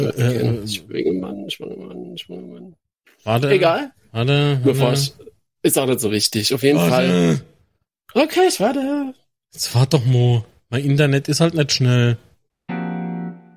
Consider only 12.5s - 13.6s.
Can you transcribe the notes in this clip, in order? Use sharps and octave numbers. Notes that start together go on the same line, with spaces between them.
F3 A#3 C4 D4 F#4 G4